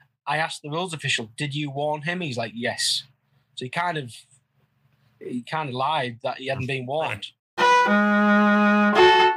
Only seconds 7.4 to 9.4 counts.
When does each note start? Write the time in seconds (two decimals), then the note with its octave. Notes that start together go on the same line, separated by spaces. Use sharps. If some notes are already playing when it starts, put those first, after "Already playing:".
7.58 B4
7.88 G#3
8.95 F#4 A4